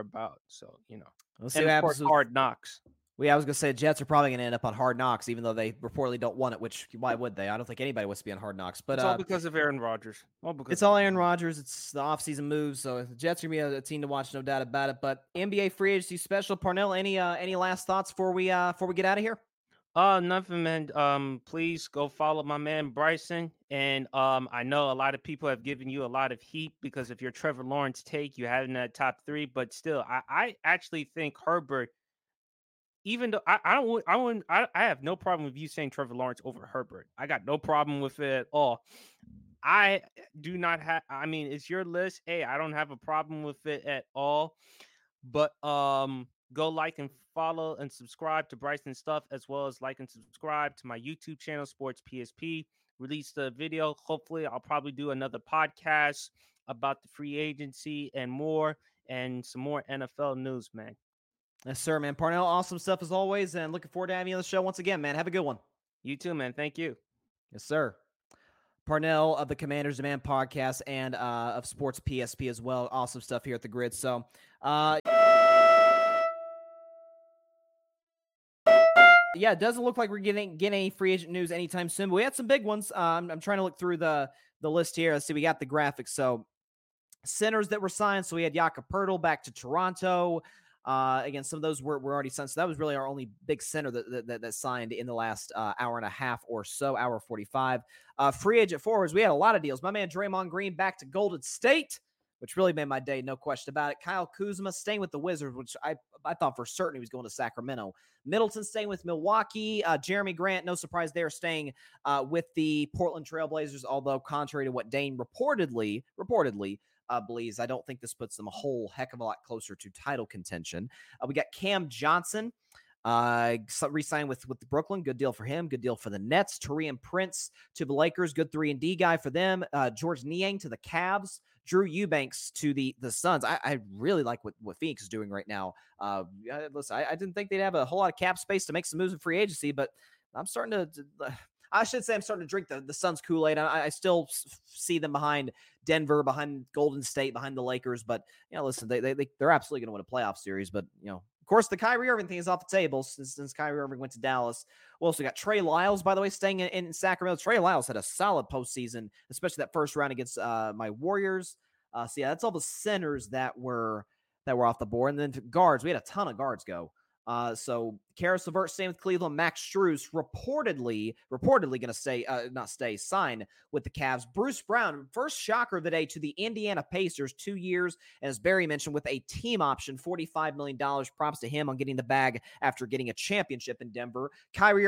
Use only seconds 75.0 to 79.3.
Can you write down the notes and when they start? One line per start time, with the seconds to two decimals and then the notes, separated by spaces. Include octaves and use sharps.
75.11 E5
78.67 E5
78.97 F5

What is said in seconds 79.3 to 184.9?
yeah, it doesn't look like we're getting getting any free agent news anytime soon. But we had some big ones. Um, I'm trying to look through the the list here. Let's see. We got the graphics. So, centers that were signed. So we had Jakob Poeltl back to Toronto. Uh, again, some of those were, were already signed. So that was really our only big center that, that, that signed in the last uh, hour and a half or so, hour 45. Uh, free agent forwards, we had a lot of deals. My man Draymond Green back to Golden State which really made my day, no question about it. Kyle Kuzma staying with the Wizards, which I I thought for certain he was going to Sacramento. Middleton staying with Milwaukee. Uh, Jerami Grant, no surprise there, staying uh, with the Portland Trailblazers. Although contrary to what Dame reportedly reportedly uh, I don't think this puts them a whole heck of a lot closer to title contention. Uh, we got Cam Johnson. Uh, re-signed with with Brooklyn, good deal for him. Good deal for the Nets. Taurean Prince to the Lakers, good three and D guy for them. Uh, Georges Niang to the Cavs. Drew Eubanks to the the Suns. I, I really like what, what Phoenix is doing right now. Uh, listen, I, I, didn't think they'd have a whole lot of cap space to make some moves in free agency, but I'm starting to. to I should say I'm starting to drink the, the Suns Kool Aid. I, I, still see them behind Denver, behind Golden State, behind the Lakers. But you know, listen, they, they, they they're absolutely going to win a playoff series. But you know, of course, the Kyrie Irving thing is off the table since, since Kyrie Irving went to Dallas. We also got Trey Lyles, by the way, staying in, in Sacramento. Trey Lyles had a solid postseason, especially that first round against uh, my Warriors. Uh, so yeah, that's all the centers that were that were off the board, and then guards. We had a ton of guards go. Uh, so Caris LeVert staying with Cleveland. Max Strus reportedly, reportedly going to stay, uh, not stay, sign with the Cavs. Bruce Brown, first shocker of the day to the Indiana Pacers, two years, as Barry mentioned, with a team option, $45 million. Props to him on getting the bag after getting a championship in Denver. Kyrie